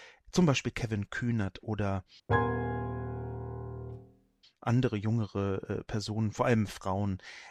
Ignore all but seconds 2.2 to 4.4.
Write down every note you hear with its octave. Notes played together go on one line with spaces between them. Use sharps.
D#1 B3 A#4 G#5 C6 G#6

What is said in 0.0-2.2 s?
zum Beispiel Kevin Kühnert oder